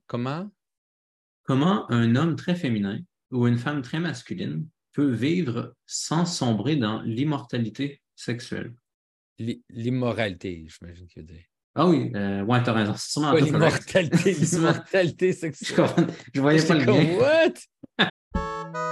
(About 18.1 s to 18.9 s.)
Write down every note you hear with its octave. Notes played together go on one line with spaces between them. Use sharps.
E3 A4 C#5
B4 D#5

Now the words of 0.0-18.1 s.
Comment? Comment un homme très féminin ou une femme très masculine peut vivre sans sombrer dans l'immortalité sexuelle? L'immoralité, j'imagine qu'il veut dire. Ah oui, euh, ouais, t'as raison. C'est sûrement l'immortalité, l'immortalité sexuelle. Je, voyais pas le lien. What?